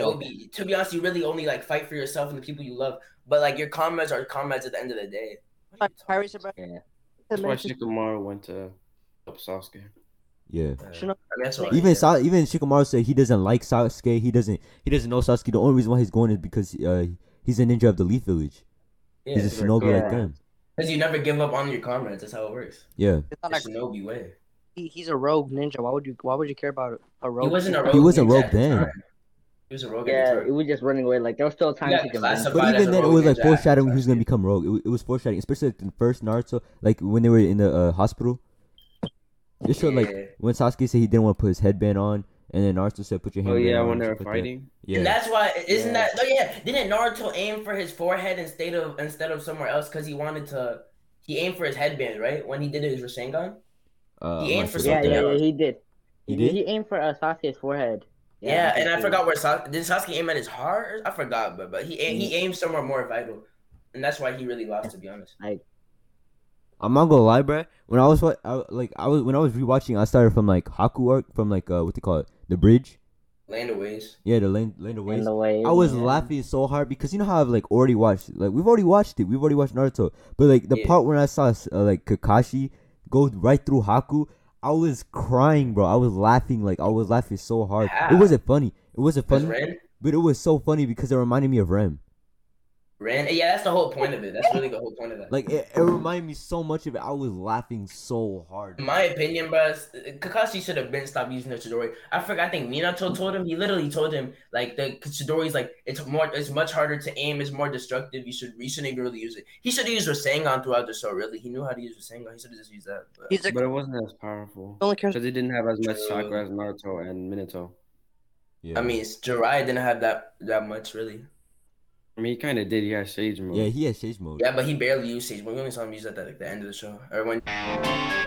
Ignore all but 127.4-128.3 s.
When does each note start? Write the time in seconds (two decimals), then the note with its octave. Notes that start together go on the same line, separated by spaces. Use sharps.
127.47 G#2
127.64 D#2 F3 A3
127.84 D3 C4 G4 A4 C#5 C6
128.09 G3 G#6